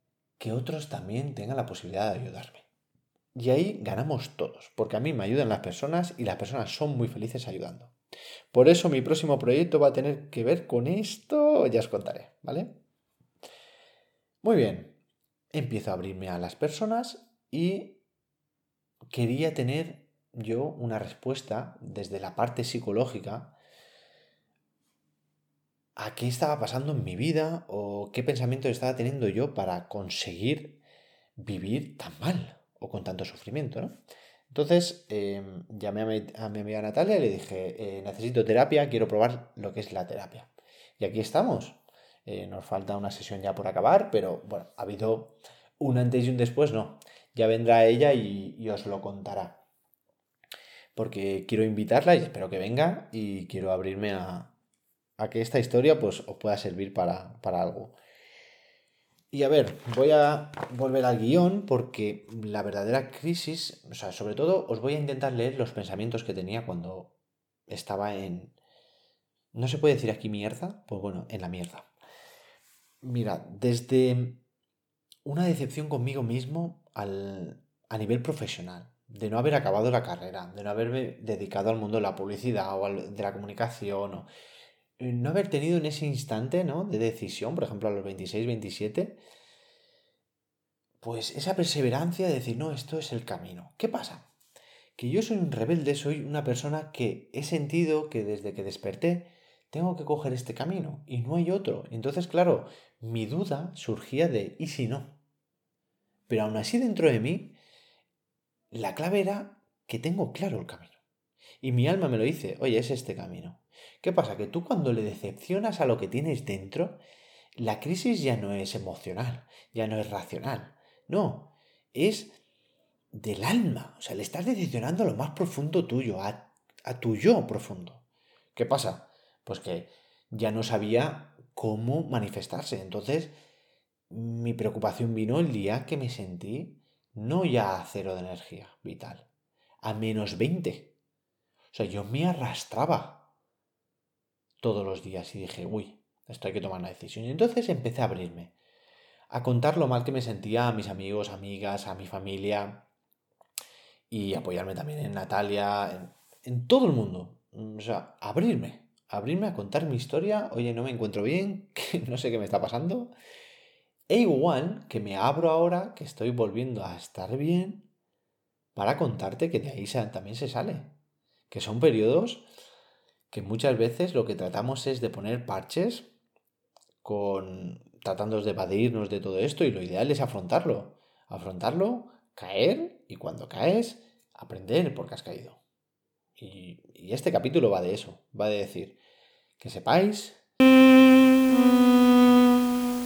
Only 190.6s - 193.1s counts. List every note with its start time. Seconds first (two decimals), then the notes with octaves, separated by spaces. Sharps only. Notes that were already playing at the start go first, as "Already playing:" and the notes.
Already playing: C4
191.52 B3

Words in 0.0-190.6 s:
que otros también tengan la posibilidad de ayudarme. Y ahí ganamos todos, porque a mí me ayudan las personas y las personas son muy felices ayudando. Por eso mi próximo proyecto va a tener que ver con esto, ya os contaré, ¿vale? Muy bien, empiezo a abrirme a las personas y quería tener yo una respuesta desde la parte psicológica a qué estaba pasando en mi vida o qué pensamientos estaba teniendo yo para conseguir vivir tan mal o con tanto sufrimiento, ¿no? Entonces em, llamé a mi, amiga Natalia y le dije, eh, necesito terapia, quiero probar lo que es la terapia. Y aquí estamos. Eh, nos falta una sesión ya por acabar, pero bueno, ha habido un antes y un después, no. Ya vendrá ella y os lo contará. porque quiero invitarla y espero que venga y quiero abrirme a, a que esta historia pues, os pueda servir para, para algo. Y a ver, voy a volver al guion porque la verdadera crisis, o sea, sobre todo os voy a intentar leer los pensamientos que tenía cuando estaba en... ¿No se puede decir aquí mierda? Pues bueno, en la mierda. Mira, desde una decepción conmigo mismo al, a nivel profesional, de no haber acabado la carrera, de no haberme dedicado al mundo de la publicidad o de la comunicación, no haber tenido en ese instante ¿no? de decisión, por ejemplo a los 26, 27, pues esa perseverancia de decir, no, esto es el camino. ¿Qué pasa? Que yo soy un rebelde, soy una persona que he sentido que desde que desperté tengo que coger este camino y no hay otro. Entonces, claro, mi duda surgía de ¿y si no? Pero aún así dentro de mí, la clave era que tengo claro el camino. Y mi alma me lo dice, oye, es este camino. ¿Qué pasa? Que tú cuando le decepcionas a lo que tienes dentro, la crisis ya no es emocional, ya no es racional. No, es del alma. O sea, le estás decepcionando a lo más profundo tuyo, a, a tu yo profundo. ¿Qué pasa? Pues que ya no sabía cómo manifestarse. Entonces, mi preocupación vino el día que me sentí no ya a cero de energía vital, a menos 20. O sea, yo me arrastraba todos los días y dije, uy, esto hay que tomar una decisión. Y entonces empecé a abrirme, a contar lo mal que me sentía a mis amigos, amigas, a mi familia y apoyarme también en Natalia, en, todo el mundo. O sea, abrirme, abrirme a contar mi historia. Oye, no me encuentro bien, que no sé qué me está pasando. E igual que me abro ahora, que estoy volviendo a estar bien, para contarte que de ahí también se sale que son periodos que muchas veces lo que tratamos es de poner parches con tratando de evadirnos de todo esto y lo ideal es afrontarlo, afrontarlo, caer y cuando caes aprender porque has caído. Y, y este capítulo va de eso, va de decir que sepáis,